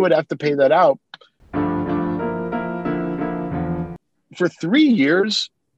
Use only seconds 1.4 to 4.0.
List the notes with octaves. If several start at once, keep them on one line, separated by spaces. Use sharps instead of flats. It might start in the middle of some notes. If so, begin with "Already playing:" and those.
G2 D3 F3 A3 D4
G2 D3 F3 A3 D4
F3 A#3 E4 A#4
F3 A#3 E4 A#4
D3 F3 A#3 E4
D3 F3 A#3 E4
E2 D3 F3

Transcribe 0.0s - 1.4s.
would have to pay that out